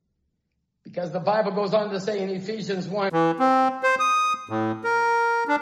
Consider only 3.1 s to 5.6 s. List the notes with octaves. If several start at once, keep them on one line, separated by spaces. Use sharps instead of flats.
E3
C4
C5
D#6
A2
A#4
D4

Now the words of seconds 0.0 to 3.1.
Because the Bible goes on to say in Ephesians 1